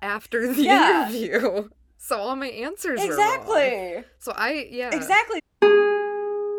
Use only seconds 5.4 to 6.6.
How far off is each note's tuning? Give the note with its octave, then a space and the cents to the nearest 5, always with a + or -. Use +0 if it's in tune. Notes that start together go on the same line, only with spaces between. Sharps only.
G#4 -15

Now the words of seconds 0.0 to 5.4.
after the Yeah. interview. So all my answers exactly. So I yeah. exactly.